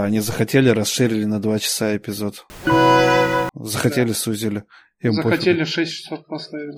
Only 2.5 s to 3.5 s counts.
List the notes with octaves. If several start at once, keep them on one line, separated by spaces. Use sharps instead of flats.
C3 F#3 E4 B4 B5 F#6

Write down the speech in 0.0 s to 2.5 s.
Они захотели, расширили на два часа эпизод.